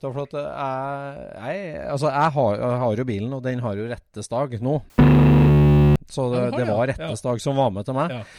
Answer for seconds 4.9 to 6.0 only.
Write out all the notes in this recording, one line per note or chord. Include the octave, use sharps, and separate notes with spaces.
D2 D3 B3